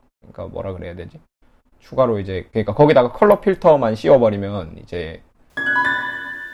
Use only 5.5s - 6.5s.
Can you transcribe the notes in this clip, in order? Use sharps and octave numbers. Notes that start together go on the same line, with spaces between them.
G#6
F#6
B5
A6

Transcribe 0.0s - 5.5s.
그러니까 뭐라 그래야 되지? 추가로 이제 그러니까 거기다가 컬러 필터만 씌워버리면 이제